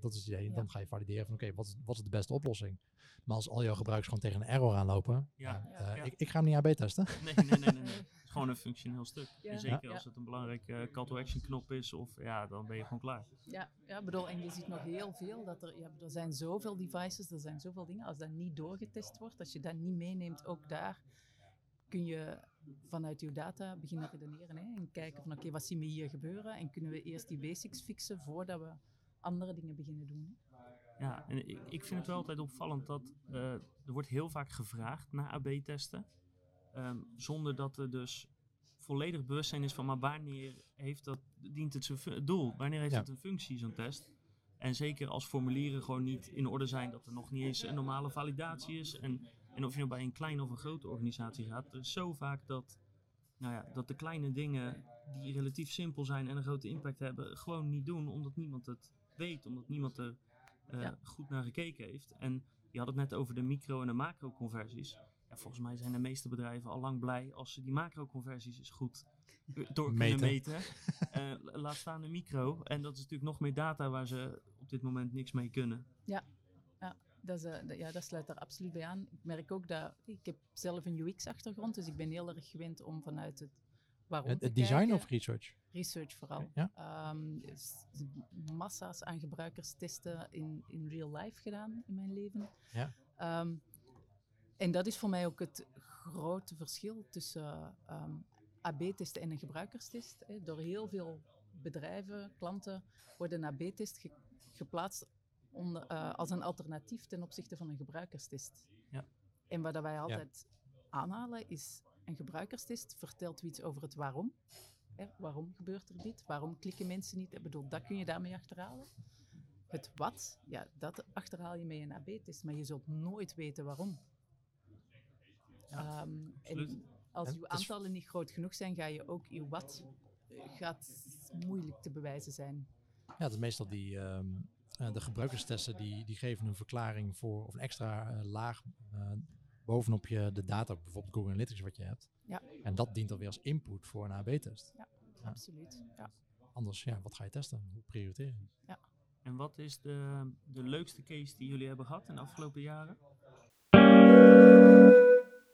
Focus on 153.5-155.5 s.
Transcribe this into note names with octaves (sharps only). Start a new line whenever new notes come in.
G3 A#3 C#4
B4